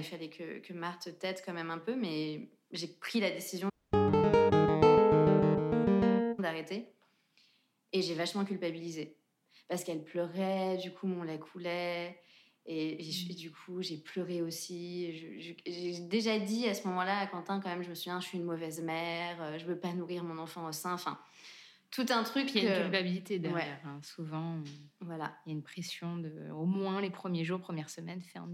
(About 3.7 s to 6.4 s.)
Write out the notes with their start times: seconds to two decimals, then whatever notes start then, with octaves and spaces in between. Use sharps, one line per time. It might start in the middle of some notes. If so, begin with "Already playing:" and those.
3.93 G2 G#4
4.08 D#3
4.13 A4
4.24 G#3
4.34 G2 A#4
4.52 D#3 G#4
4.68 D#3
4.82 B3 A4
4.97 G#3
5.12 D#3
5.27 G3
5.42 D#3
5.58 D#3
5.72 A#3
5.87 G3
6.02 A#3